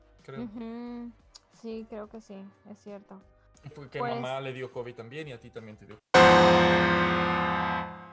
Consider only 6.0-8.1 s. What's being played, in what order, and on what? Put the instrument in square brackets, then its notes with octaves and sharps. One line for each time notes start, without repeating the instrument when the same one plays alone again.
[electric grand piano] E2 G#2 F3 C5 F#5 C6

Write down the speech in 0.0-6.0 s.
Creo. Sí, creo que sí, es cierto. Y Fue que Pues- mamá le dio COVID también y a ti también te dio